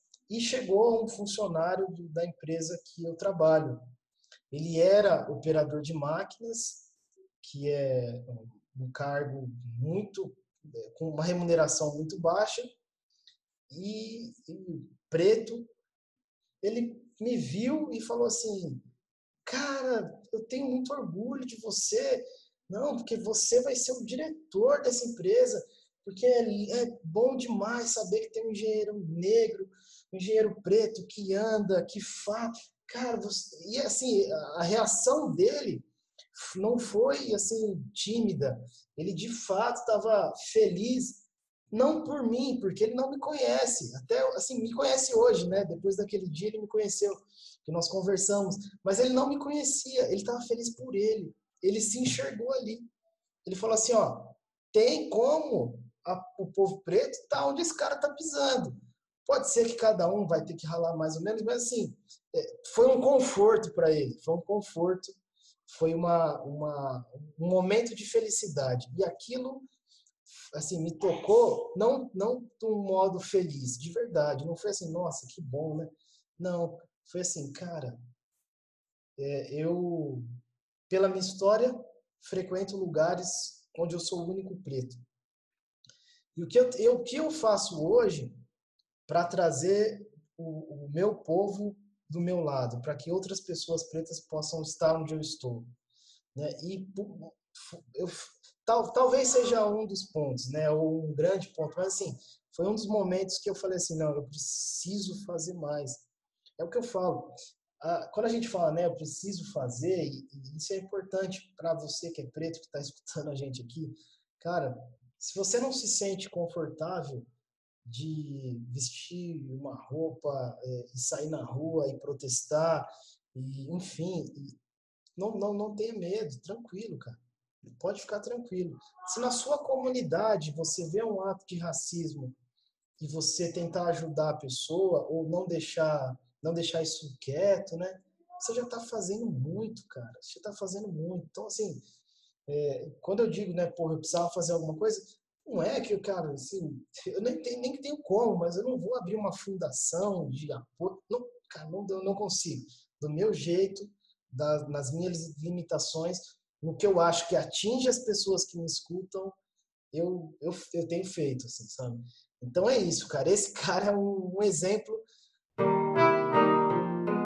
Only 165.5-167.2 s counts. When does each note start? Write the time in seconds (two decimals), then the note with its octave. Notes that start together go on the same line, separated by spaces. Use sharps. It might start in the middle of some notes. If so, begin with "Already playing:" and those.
165.58 D#3 G3 A#3
165.96 C3 E4
166.32 D#3 G3 A#3 D#4
166.70 F3
167.07 G#3 B3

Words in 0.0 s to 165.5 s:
E chegou um funcionário do, da empresa que eu trabalho. Ele era operador de máquinas, que é um cargo muito com uma remuneração muito baixa e, e preto. Ele me viu e falou assim: "Cara, eu tenho muito orgulho de você. Não, porque você vai ser o diretor dessa empresa." porque é, é, bom demais saber que tem um engenheiro negro, um engenheiro preto que anda, que faz. Cara, você... e assim, a reação dele não foi assim tímida. Ele de fato estava feliz, não por mim, porque ele não me conhece. Até assim, me conhece hoje, né? Depois daquele dia ele me conheceu, que nós conversamos, mas ele não me conhecia, ele estava feliz por ele. Ele se enxergou ali. Ele falou assim, ó, tem como a, o povo preto tá onde esse cara tá pisando. Pode ser que cada um vai ter que ralar mais ou menos, mas assim, é, foi um conforto para ele, foi um conforto, foi uma, uma, um momento de felicidade. E aquilo, assim, me tocou, não, não de um modo feliz, de verdade. Não foi assim, nossa, que bom, né? Não, foi assim, cara, é, eu, pela minha história, frequento lugares onde eu sou o único preto. E o que eu, eu, o que eu faço hoje para trazer o, o, meu povo do meu lado, para que outras pessoas pretas possam estar onde eu estou. Né? E eu, tal, talvez seja um dos pontos, né? ou um grande ponto, mas assim, foi um dos momentos que eu falei assim, não, eu preciso fazer mais. É o que eu falo. a, quando a gente fala, né, eu preciso fazer, e, e isso é importante para você que é preto, que está escutando a gente aqui, cara, se você não se sente confortável de vestir uma roupa é, e sair na rua e protestar, e, enfim, e não, não, não tenha medo, tranquilo, cara. Pode ficar tranquilo. Se na sua comunidade você vê um ato de racismo e você tentar ajudar a pessoa ou não deixar não deixar isso quieto, né? Você já está fazendo muito, cara. Você está fazendo muito. Então, assim, é, quando eu digo, né, porra, eu precisava fazer alguma coisa, não é que, cara, assim, eu nem, tenho, nem tenho como, mas eu não vou abrir uma fundação de apoio. Não, cara, não, não consigo. Do meu jeito, da, nas minhas limitações, no que eu acho que atinge as pessoas que me escutam, eu, eu, eu tenho feito, assim, sabe? Então é isso, cara. Esse cara é um, um exemplo